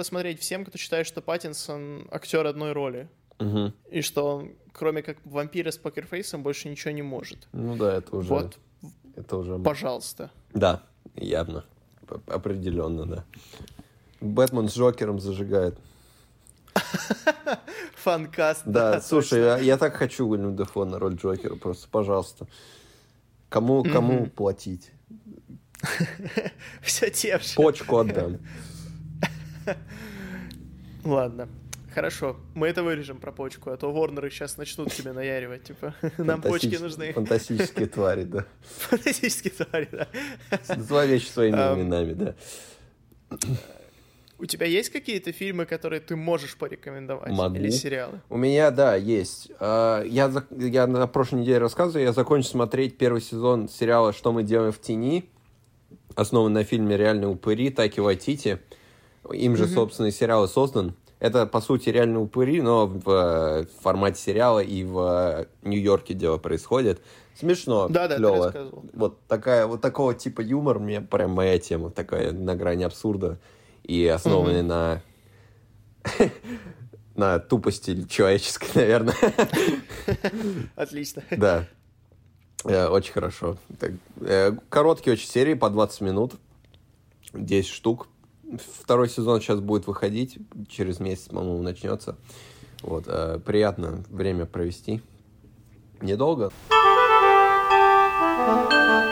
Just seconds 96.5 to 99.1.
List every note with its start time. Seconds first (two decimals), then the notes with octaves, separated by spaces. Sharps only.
96.71 A4 B5 D6 A6 E7 G7
96.84 G4
96.96 B4
97.08 A4
97.21 G4
97.70 G4 A5 D6 A6 E7
98.21 E4
98.37 B3
98.47 A3
98.54 B3
98.71 D4 G6 E7 G7
98.87 A3